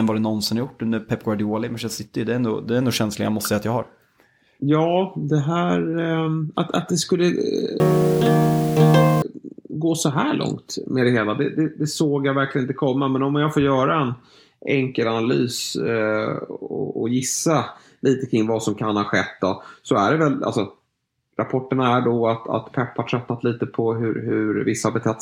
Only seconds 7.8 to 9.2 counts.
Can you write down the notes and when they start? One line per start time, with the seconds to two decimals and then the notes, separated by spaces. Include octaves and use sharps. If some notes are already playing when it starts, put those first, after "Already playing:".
Already playing: D#3 F#3 A#3 G#4 A#4
8.21 D#3 A#3
8.77 D#3 A#3
8.94 C5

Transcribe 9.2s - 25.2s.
gå så här långt med det hela, det, det, det, såg jag verkligen inte komma. Men om jag får göra en enkel analys eh, och, och gissa lite kring vad som kan ha skett då, så är det väl, alltså Rapporterna är då att, att Pep har tröttnat lite på hur, hur vissa har betett